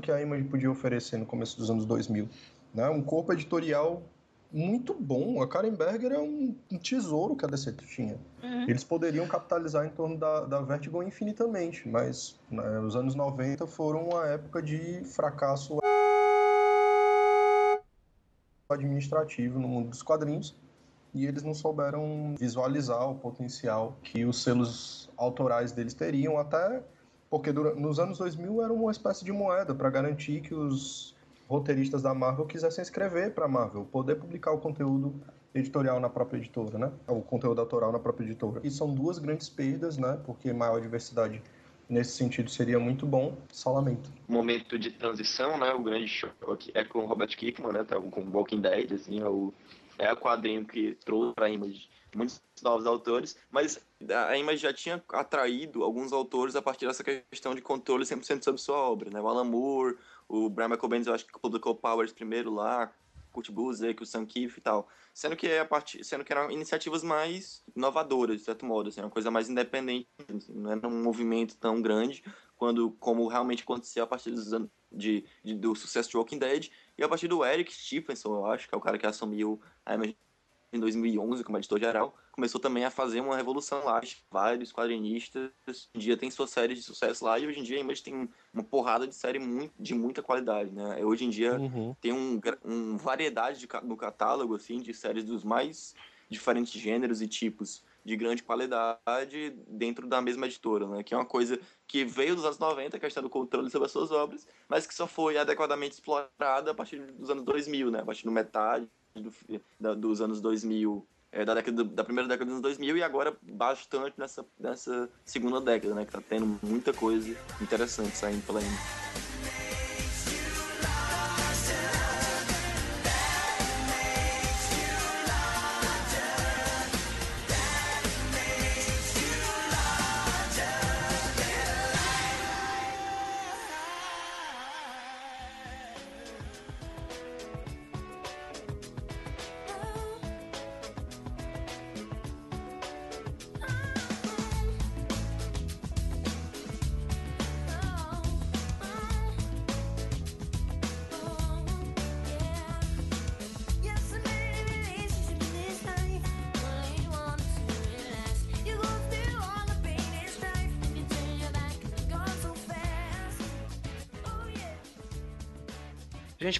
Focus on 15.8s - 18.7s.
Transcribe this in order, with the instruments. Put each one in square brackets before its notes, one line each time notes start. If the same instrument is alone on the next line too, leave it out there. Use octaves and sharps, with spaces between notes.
[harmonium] G#4 F#5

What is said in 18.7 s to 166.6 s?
administrativo no mundo dos quadrinhos e eles não souberam visualizar o potencial que os selos autorais deles teriam, até porque durante, nos anos 2000 era uma espécie de moeda para garantir que os roteiristas da Marvel quisessem escrever para a Marvel, poder publicar o conteúdo editorial na própria editora, né? O conteúdo autoral na própria editora. E são duas grandes perdas, né? Porque maior diversidade nesse sentido seria muito bom. Só lamento. Momento de transição, né? O grande choque é com o Robert Kirkman, né? Tá com Walking Dead, assim, é o, é o quadrinho que trouxe para a Image muitos novos autores, mas a Image já tinha atraído alguns autores a partir dessa questão de controle 100% sobre sua obra, né? O Alan Moore, o Brian Michael Bendis, eu acho que publicou Powers primeiro lá, Kurt Busiek, o Sam Keefe e tal. Sendo que, é a part... Sendo que eram iniciativas mais inovadoras, de certo modo, assim, uma coisa mais independente, assim, não era um movimento tão grande quando, como realmente aconteceu a partir dos anos de, de, do sucesso de Walking Dead e a partir do Eric Stephenson, eu acho, que é o cara que assumiu a Image em 2011 como editor geral, começou também a fazer uma revolução lá. Vários quadrinistas hoje em dia tem suas séries de sucesso lá e hoje em dia a Image tem uma porrada de série muito, de muita qualidade, né? Hoje em dia uhum. tem um, um variedade de, no catálogo assim de séries dos mais diferentes gêneros e tipos de grande qualidade dentro da mesma editora, né? Que é uma coisa que veio dos anos 90, a questão do controle sobre as suas obras, mas que só foi adequadamente explorada a partir dos anos 2000, né? A partir do metade do, da, dos anos 2000, é, da, década, da primeira década dos anos 2000 e agora bastante nessa, nessa segunda década, né? Que tá tendo muita coisa interessante saindo pela aí. Gente,